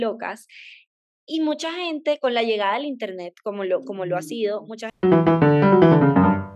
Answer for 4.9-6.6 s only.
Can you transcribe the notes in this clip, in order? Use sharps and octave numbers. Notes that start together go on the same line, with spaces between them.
F#3
E3
E3
D3
G3
F#3
E3
D3
C#3
F#2
G2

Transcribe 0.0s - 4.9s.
locas. Y mucha gente, con la llegada del Internet, como lo, como lo ha sido, mucha